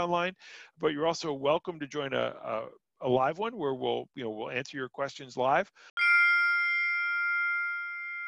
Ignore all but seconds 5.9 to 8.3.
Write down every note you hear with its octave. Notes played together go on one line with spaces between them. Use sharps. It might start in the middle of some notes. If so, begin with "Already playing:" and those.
F6 C7 D7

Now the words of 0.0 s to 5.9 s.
online. But you're also welcome to join a, a a live one where we'll you know we'll answer your questions live